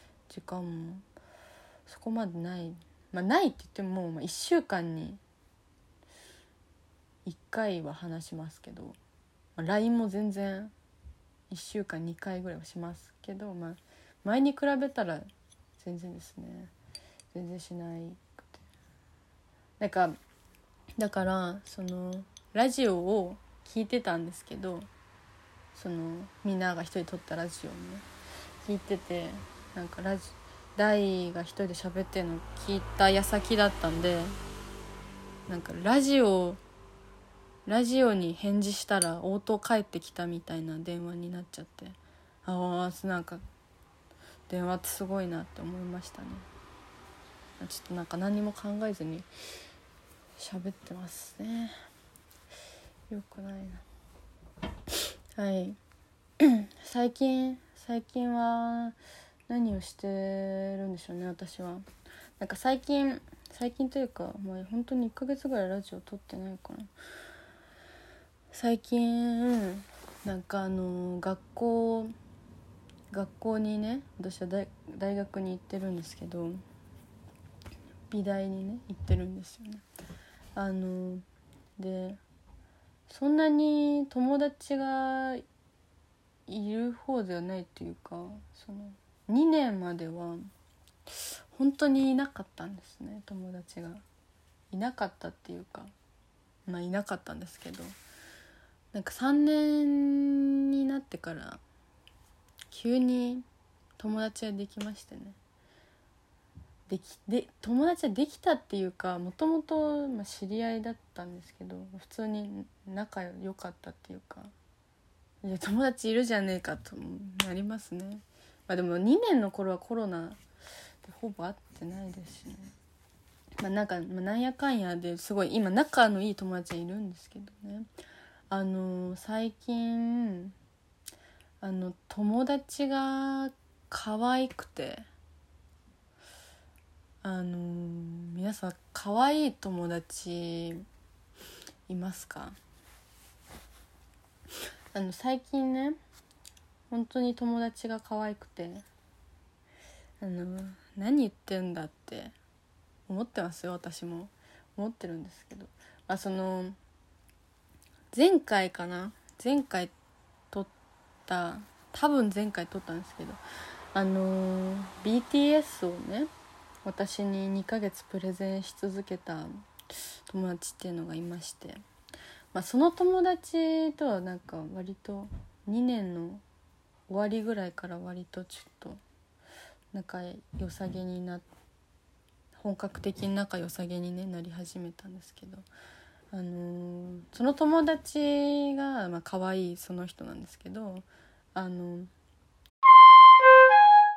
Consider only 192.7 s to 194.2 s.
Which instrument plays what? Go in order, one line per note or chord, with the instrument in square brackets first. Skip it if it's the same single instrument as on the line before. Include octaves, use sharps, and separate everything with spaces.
[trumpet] C6
C5
G#5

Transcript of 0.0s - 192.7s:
時間もそこまでない。まあないって言っても、まあ、1週間に 1回は話しますけど、LINE も全然 1週間2回ぐらいはしますけど、まあ、前に比べたら全然ですね。全然しないくて。なんかだからそのラジオを聞いてたんですけどそのみんなが一人撮ったラジオをね聞いててなんかラジ大が一人で喋ってるの聞いた矢先だったんでなんかラジオラジオに返事したら応答返ってきたみたいな電話になっちゃって。ああなんか電話ってすごいなって思いましたね。ちょっとなんか何も考えずに喋ってますね。よくないな。はい。最近最近は何をしてるんでしょうね私は。なんか最近 最近というかもう本当に1ヶ月ぐらいラジオ撮ってないかな。最近なんかあの学校学校にね私は大大学に行ってるんですけど美大にね行ってるんですよね。あのでそんなに友達がいる方ではないというかその 2年までは 本当にいなかったんですね友達が。いなかったっていうかまあいなかったんですけど なんか3年になってから 急に友達ができましてね。できで友達はできたっていうかもともと知り合いだったんですけど普通に仲良かったっていうかいや友達いるじゃねえかとなりますね。まあでも2年の頃はコロナで ほぼ会ってないですしね。まあなんか、まあ、なんやかんやですごい今仲のいい友達はいるんですけどね。あの最近あの友達が可愛くてあの皆さん可愛い友達いますか？あの最近ね本当に友達が可愛くてあの何言ってんだって思ってますよ私も。思ってるんですけど。あその前回かな？前回撮った多分前回撮ったんですけど あの BTS をね 私に2ヶ月プレゼンし続けた 友達っていうのがいまして、まあ、その友達とはなんか割と 2年の 終わりぐらいから割とちょっと仲良さげにな本格的に仲良さげに、ね、なり始めたんですけど、あのー、その友達が、まあ可愛いその人なんですけど、あのー、